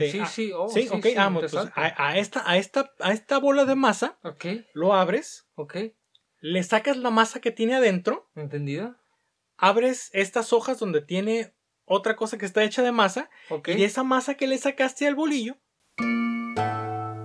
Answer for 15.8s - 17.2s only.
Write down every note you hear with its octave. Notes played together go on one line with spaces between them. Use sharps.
A#3 F4 D5 D6 C#7
A2 A3 A4 F#5 E6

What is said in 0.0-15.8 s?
este, sí, ah, sí, oh, sí, ok, ah, pues, interesante. a, a esta, a, esta, a esta bola de masa, Ok, lo abres, ok, le sacas la masa que tiene adentro, ¿entendido? abres estas hojas donde tiene otra cosa que está hecha de masa, Ok, y esa masa que le sacaste al bolillo,